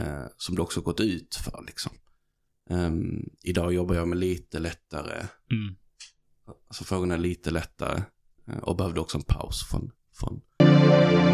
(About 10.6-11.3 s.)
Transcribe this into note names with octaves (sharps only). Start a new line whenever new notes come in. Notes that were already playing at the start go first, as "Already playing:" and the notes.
Already playing: F2 D3 F3 D5
D5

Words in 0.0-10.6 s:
eh, som det också gått ut för liksom. Ehm, idag jobbar jag med lite lättare, Mm. alltså frågorna är lite lättare. eh, och behövde också en paus från, från,